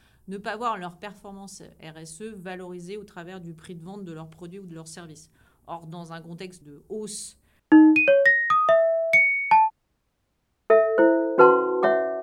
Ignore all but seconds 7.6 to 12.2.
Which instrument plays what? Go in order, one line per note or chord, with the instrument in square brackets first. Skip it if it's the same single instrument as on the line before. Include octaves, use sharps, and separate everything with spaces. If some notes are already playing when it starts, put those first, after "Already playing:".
[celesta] D#4
D#7
C#5
A#6
D#6
E5
C#7
A5
[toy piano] A4 E5
E4 C5
C#4 F#4 B4 F#5 A5 C6
C#5 E5 F#5 D6